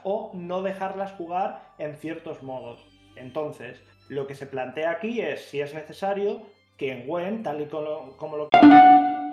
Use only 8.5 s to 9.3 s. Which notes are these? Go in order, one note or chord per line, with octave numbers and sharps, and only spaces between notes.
F5
D4
F#5